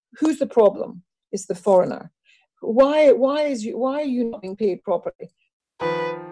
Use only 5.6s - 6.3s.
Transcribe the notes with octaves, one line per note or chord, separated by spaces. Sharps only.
D#3 F3 B4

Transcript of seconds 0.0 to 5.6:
Who's the problem? It's the foreigner. Why why is you why are you not being paid properly